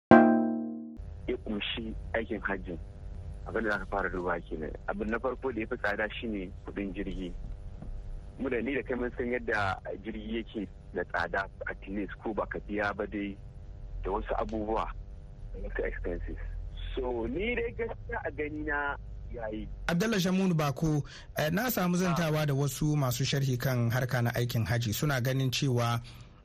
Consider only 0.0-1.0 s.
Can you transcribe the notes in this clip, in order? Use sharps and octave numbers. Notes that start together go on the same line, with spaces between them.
A#3 D#4 F4 C5 E5 G5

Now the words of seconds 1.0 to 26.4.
ya kumshi aikin hajji abin da aka fara duba kenan. Abin na farko da ya fi tsada shine kuɗin jirgi. Mu da ni da kai mun san yadda jirgi yake da tsada a tilis ko baka biya ba dai da wasu abubuwa wasu expenses. So ni dai gaskiya a gani na yayi. Abdallah Shamun Bako na samu zantawa da wasu masu sharhi kan harka na aikin haji. Suna ganin cewa